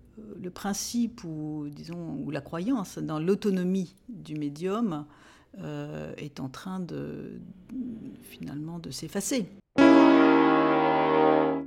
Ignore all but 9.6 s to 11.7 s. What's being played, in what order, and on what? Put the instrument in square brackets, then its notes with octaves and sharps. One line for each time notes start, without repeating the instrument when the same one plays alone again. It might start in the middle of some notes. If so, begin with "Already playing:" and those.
[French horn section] D#2 D#3 [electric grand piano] C#4 E4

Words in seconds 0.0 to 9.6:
le, principe ou, disons, ou la croyance dans l'autonomie du médium est en train de, finalement, de s'effacer.